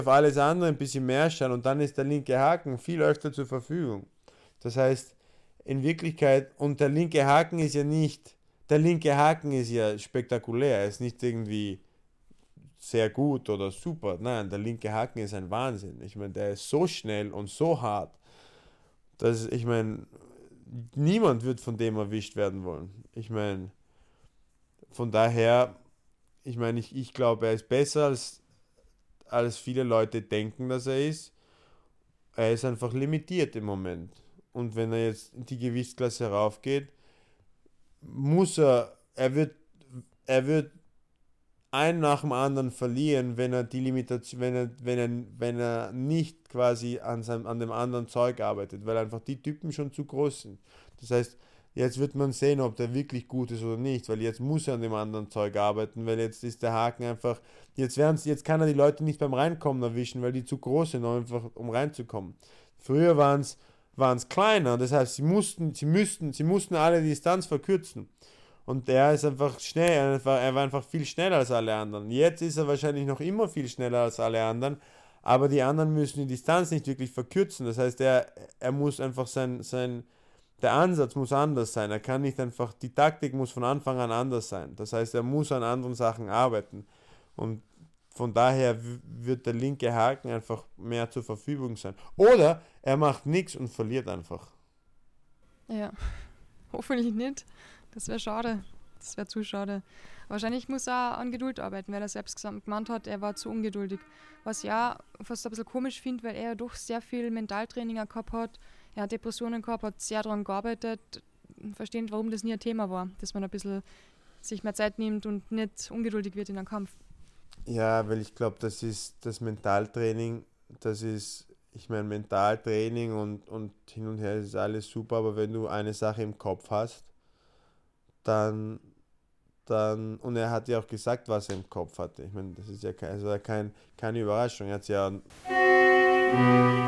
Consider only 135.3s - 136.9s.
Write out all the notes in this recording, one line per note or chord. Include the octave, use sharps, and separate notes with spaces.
C4 F#4
B2 B3 G4